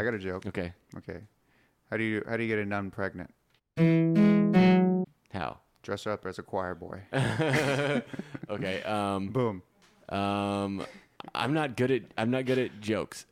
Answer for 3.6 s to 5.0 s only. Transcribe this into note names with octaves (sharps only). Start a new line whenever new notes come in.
E3
G#3
F#3